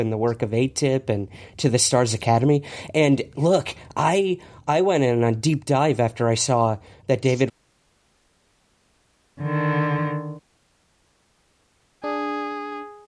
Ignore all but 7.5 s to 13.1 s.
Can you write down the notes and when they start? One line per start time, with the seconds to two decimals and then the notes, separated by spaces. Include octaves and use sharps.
9.41 D3 D#3
12.04 D4 G#4